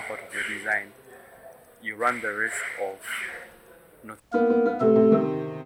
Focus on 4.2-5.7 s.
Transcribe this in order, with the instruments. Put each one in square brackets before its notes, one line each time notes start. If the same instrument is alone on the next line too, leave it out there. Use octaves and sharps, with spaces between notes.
[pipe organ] A#3 A#4 [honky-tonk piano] B3
[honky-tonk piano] B3
B3
[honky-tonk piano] C3 [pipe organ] A3 A4
[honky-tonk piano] C3
D#3